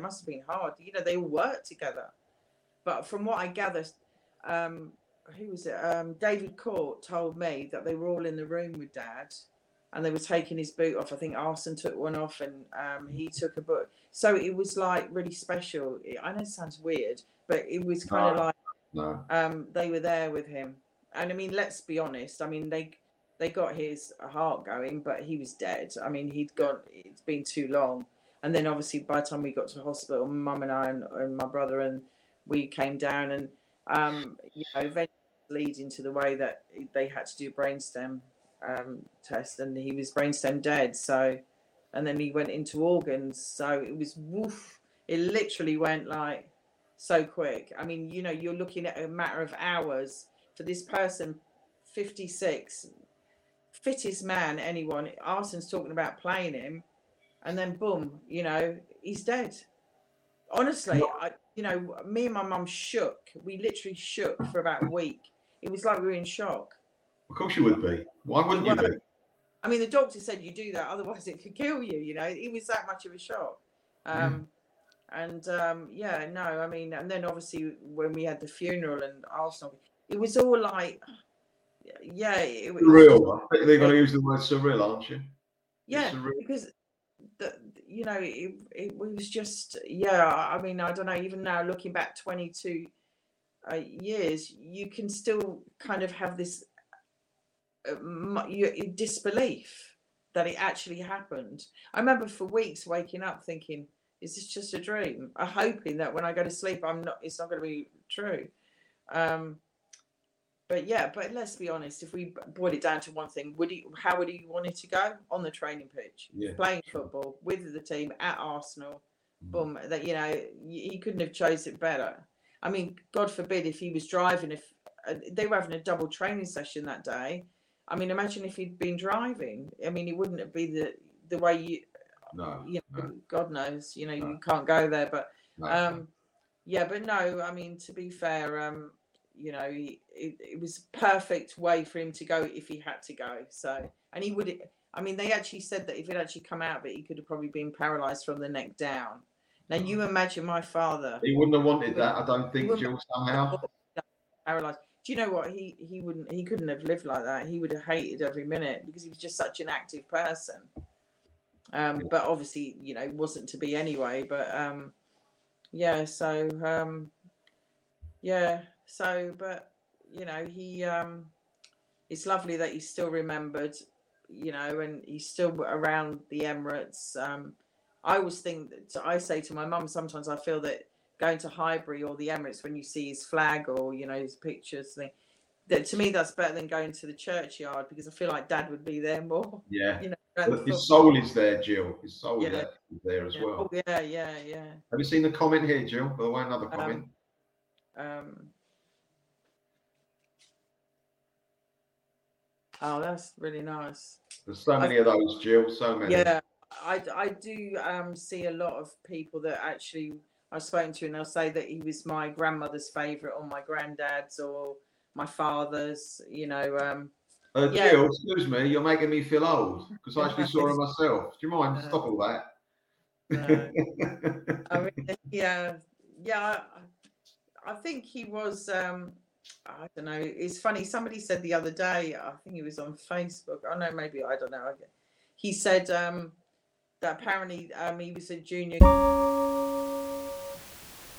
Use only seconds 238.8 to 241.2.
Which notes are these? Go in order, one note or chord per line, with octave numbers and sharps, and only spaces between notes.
C#4 C#5 A#5 D6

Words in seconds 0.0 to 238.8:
must have been hard. You know, they all worked together, but from what I gather, um, who was it? Um, David Court told me that they were all in the room with Dad, and they were taking his boot off. I think Arsène took one off, and um, he took a boot. So it was like really special. I know it sounds weird, but it was kind no, of like no. um, they were there with him. And I mean, let's be honest. I mean, they they got his heart going, but he was dead. I mean, he'd gone. It's been too long. And then obviously by the time we got to the hospital, mum and I and, and my brother and we came down and um, you know eventually leading to the way that they had to do a brainstem um, test and he was brainstem dead. So and then he went into organs. So it was woof. It literally went like so quick. I mean, you know, you're looking at a matter of hours for this person, 56, fittest man, anyone. Arsenal's talking about playing him, and then boom, you know, he's dead. Honestly, I, you know, me and my mum shook. We literally shook for about a week. It was like we were in shock. Of course, you would be. Why wouldn't you be? I mean, the doctor said you do that, otherwise it could kill you. You know, it was that much of a shock. Um, yeah. And um, yeah, no, I mean, and then obviously when we had the funeral and Arsenal, it was all like yeah, it was surreal. They're going to use the word surreal, aren't you? Yeah, because the, you know it, it was just yeah. I mean, I don't know. Even now, looking back twenty two uh, years, you can still kind of have this uh, disbelief that it actually happened. I remember for weeks waking up thinking, "Is this just a dream?" I'm hoping that when I go to sleep, I'm not. It's not going to be true. Um, but yeah, but let's be honest. If we boil it down to one thing, would he? How would he want it to go on the training pitch, yeah. playing football with the team at Arsenal? Mm. Boom. That you know he couldn't have chose it better. I mean, God forbid if he was driving. If uh, they were having a double training session that day, I mean, imagine if he'd been driving. I mean, it wouldn't be the the way you. No. You know, no. God knows. You know, no. you can't go there, but no. um, yeah, but no. I mean, to be fair, um, you know, he, it, it was perfect way for him to go if he had to go. So, and he would. I mean, they actually said that if it actually come out of it, he could have probably been paralysed from the neck down. Now, you mm. imagine my father. He wouldn't have wanted that, I don't think, Jill, somehow. Paralysed. Do you know what? He he wouldn't. He couldn't have lived like that. He would have hated every minute because he was just such an active person. Um, but obviously, you know, wasn't to be anyway. But um, yeah. So um, yeah. So, but you know, he um, it's lovely that he's still remembered, you know, and he's still around the Emirates. Um, I always think that I say to my mum sometimes I feel that going to Highbury or the Emirates when you see his flag or you know his pictures thing that to me that's better than going to the churchyard because I feel like Dad would be there more. Yeah, you know, his soul is there, Jill. His soul yeah. is there as yeah. well. Oh, yeah, yeah, yeah. Have you seen the comment here, Jill? By the way, another um, comment. Um, um, Oh, that's really nice. There's so many I, of those, Jill. So many. Yeah, I, I do um, see a lot of people that actually I've spoken to, and they'll say that he was my grandmother's favourite, or my granddad's, or my father's. You know. Um, uh, yeah. Jill, excuse me, you're making me feel old because I actually saw him myself. Do you mind? Uh, Stop all that. No. I mean, yeah, yeah. I, I think he was. Um, I don't know. It's funny. Somebody said the other day, I think it was on Facebook. I know, maybe I don't know. He said um, that apparently um, he was a junior